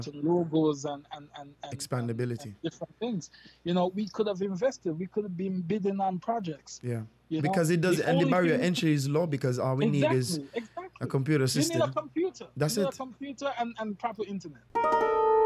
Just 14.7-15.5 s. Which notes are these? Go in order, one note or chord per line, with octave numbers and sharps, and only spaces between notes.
A#4
D#5
A#4
A4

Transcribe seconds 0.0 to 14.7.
creating logos and and, and, and Expandability. and different things. You know, we could have invested. We could have been bidding on projects. Yeah. You know, because it does, the and the barrier entry is low because all we exactly, need is exactly. A computer system. You need a computer. That's you need it. a computer and, and proper internet.